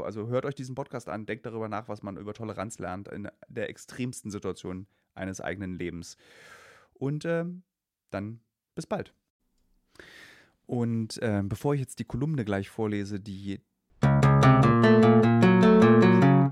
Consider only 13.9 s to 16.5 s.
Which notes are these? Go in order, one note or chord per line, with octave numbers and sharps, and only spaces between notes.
C#2
C#2
C3
A#2
A3
A#2
A#2
F#3
A3
A#2
F#3
C#3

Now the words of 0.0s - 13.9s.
Also hört euch diesen Podcast an, denkt darüber nach, was man über Toleranz lernt in der extremsten Situation eines eigenen Lebens. Und ähm, dann bis bald. Und ähm, bevor ich jetzt die Kolumne gleich vorlese, die